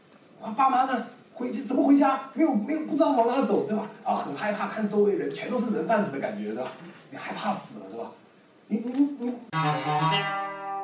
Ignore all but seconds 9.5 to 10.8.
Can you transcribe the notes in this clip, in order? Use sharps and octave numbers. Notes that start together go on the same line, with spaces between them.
D#3
D3
C3
D3
D#3
G3